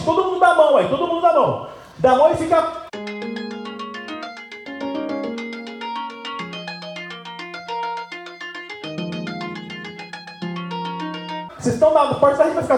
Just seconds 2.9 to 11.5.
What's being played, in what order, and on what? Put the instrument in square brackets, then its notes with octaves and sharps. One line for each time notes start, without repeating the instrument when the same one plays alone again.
[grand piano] G#3 [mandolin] G#4
[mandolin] G#4
[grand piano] A#3 [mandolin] G#5
[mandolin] G#5
F5
C#4
C#4
F4
D#4
F5
G#4
G#4
[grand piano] C#4 [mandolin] F4
[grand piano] C#4 [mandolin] A#4
[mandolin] A#3 [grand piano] D#4
[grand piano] C#4 [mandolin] F5
[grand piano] A#3 [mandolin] G#4
[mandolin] G#4
F5
G#4
A#4
C#4
A#4
C#4
[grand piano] F3 [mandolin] G#4
[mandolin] D#5
G#5
D#5
F4
A#3
A#3
F4
F5
A#4
F5
F5
F4
F5
F4
F4
G#4
[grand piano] D#3 [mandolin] D#5
[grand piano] F3 [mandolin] D#5
[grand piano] A#3
[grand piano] G#3 [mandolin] D#5
[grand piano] F3 [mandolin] F5
[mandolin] F4
G#4
F4
G#4
G#5
G#5
G#5
[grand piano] F3 [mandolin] F4
[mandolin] C#4
A#4
C#4
D#4
A#4
D#4